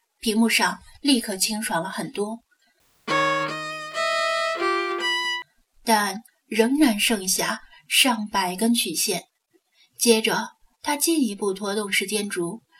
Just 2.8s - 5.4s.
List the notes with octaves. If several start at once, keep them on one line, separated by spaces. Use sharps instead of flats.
D#3 C#5
D#5
D#5 E5
F4 G4
B5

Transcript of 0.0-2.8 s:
屏幕上立刻清爽了很多。